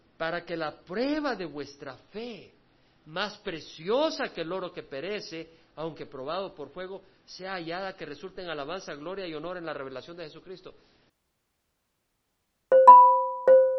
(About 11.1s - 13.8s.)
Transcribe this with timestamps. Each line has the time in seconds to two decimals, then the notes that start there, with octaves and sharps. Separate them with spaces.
12.72 C5
12.87 B5
13.48 C5